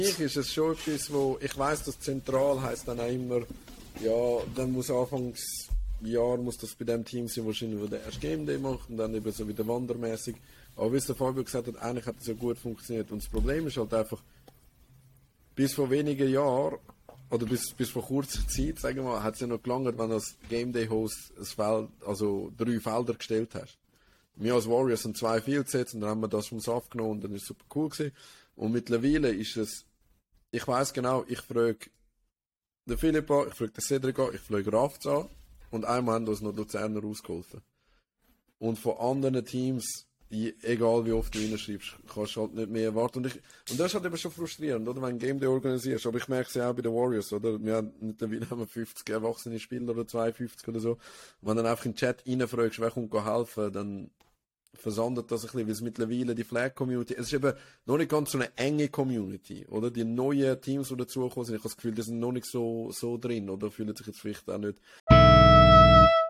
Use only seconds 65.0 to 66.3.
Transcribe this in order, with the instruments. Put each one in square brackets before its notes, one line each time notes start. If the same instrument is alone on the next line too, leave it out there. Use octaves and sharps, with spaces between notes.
[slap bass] B1 G#2 D3 [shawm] E5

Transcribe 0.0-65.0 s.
mich ist es schon etwas, wo ich weiß, dass zentral heißt dann auch immer, ja, dann muss anfangs Jahr muss das bei dem Team sein, wahrscheinlich, wo der erste Game Day macht und dann eben so wieder wandermäßig. Aber wie es der Fabio gesagt hat, eigentlich hat es ja gut funktioniert. Und das Problem ist halt einfach, bis vor wenigen Jahren oder bis, bis vor kurzer Zeit, sagen wir mal, hat es ja noch gelangt, wenn du als Game Day Host ein Feld, also drei Felder gestellt hast. Wir als Warriors haben zwei Fields gesetzt und dann haben wir das vom Saft genommen und dann ist es super cool gewesen. Und mittlerweile ist es, ich weiß genau, ich frage den Philipp an, ich frage den Cedric an, ich frage Rafts an und einmal haben uns noch Luzerner rausgeholfen. Und von anderen Teams, egal wie oft du reinschreibst, kannst du halt nicht mehr erwarten. Und, ich, und das ist halt eben schon frustrierend, oder? Wenn du ein Game Day organisierst. Aber ich merke es ja auch bei den Warriors, oder? Wir haben, mittlerweile haben wir 50 erwachsene Spieler oder 52 oder so. Wenn du dann einfach in den Chat reinfragst, wer kommt helfen, dann versandet das ein bisschen, weil es mittlerweile die Flag-Community, es ist eben noch nicht ganz so eine enge Community, oder? Die neuen Teams, die dazugekommen sind, ich habe das Gefühl, die sind noch nicht so, so drin, oder? Fühlen sich jetzt vielleicht auch nicht